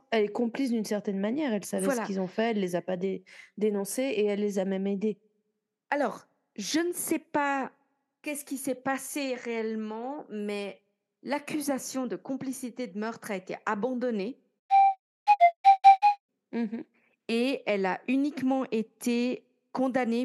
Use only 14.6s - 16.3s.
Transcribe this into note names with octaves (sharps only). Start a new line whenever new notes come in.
G5
G#5
F5
G5
G5
G#5